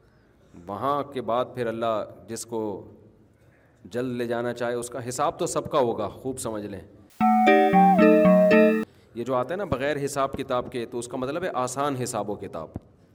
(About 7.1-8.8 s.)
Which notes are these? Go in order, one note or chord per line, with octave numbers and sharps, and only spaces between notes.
A3 F#5
D#4 G4 D5
F#3 G5
A3 D#4 A4 D#5
F#3
A3 D#4 A4